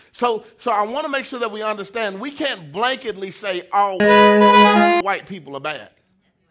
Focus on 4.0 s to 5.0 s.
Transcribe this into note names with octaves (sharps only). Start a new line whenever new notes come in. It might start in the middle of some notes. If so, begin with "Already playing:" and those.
Already playing: G#3
B4
B4
B4
G#4
F4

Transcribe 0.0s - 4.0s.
So, so I want to make sure that we understand we can't blanketly say all